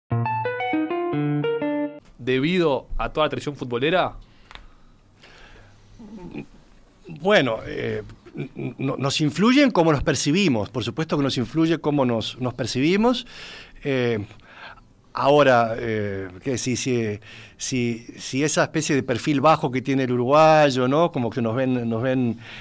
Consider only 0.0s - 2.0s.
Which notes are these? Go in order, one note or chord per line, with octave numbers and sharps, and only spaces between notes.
A#2
A5
B4
F#5
D#4
F4
D3
A#4
D4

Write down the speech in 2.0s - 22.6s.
debido a toda la tradición futbolera? Bueno, eh, nos influyen como nos percibimos, por supuesto que nos influye cómo nos, percibimos. Eh, ahora, eh, si, si, si, esa especie de perfil bajo que tiene el uruguayo, ¿no? Como que nos ven, nos ven